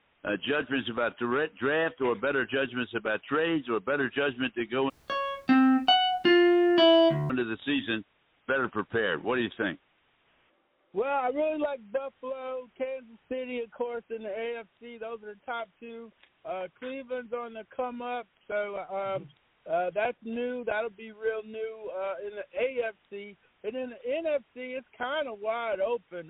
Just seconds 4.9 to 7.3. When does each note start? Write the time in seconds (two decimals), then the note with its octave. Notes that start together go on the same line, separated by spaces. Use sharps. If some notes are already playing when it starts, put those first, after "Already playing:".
5.10 C#5
5.49 C4
5.88 F#5
6.25 F4
6.78 E4
7.10 D2